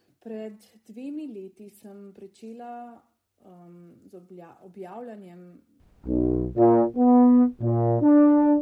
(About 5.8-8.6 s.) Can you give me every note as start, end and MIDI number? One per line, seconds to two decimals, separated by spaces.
6.06 6.45 35
6.56 6.83 46
6.96 7.43 59
7.61 7.97 46
8.02 8.57 62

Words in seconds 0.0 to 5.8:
pred dvemi leti sem začela um, z objavljanjem